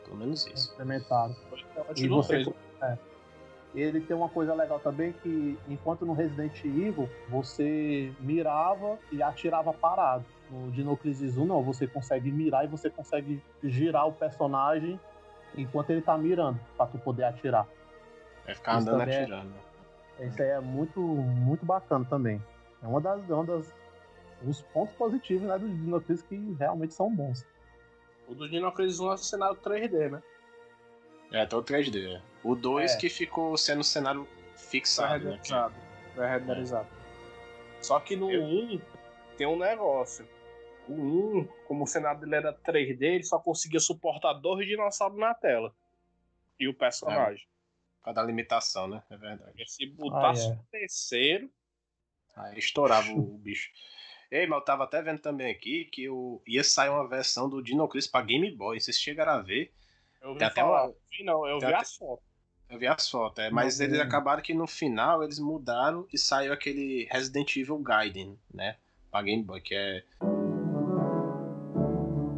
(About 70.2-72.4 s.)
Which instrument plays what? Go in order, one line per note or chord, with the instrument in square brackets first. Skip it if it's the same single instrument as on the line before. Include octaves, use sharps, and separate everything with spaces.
[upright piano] G#2 G#3 D4 F#4 B4 [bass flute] F#3
[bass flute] E3
E3
D3
F#3
[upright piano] D3 G#3 C#4 E4 B4 [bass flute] E3
[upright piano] D2 D3 A3 C#4 E4 [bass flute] F#3
[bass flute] E3
D3